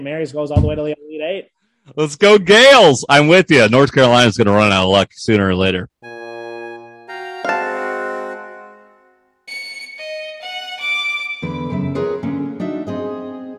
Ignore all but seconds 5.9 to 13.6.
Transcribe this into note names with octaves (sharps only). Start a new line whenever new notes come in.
A#2 G#5
F#4 F5 G5 A#5
G#3 C4 F#4 F5 A5
C#7
D#5
F#5
D6
E2 D3 B4
F#2 C#3 E5
C4 F4 G#4 A#4 B4 C#5
D3 A#3 C#4
D4 D#4 F#4 E5
C4 G#4 D#5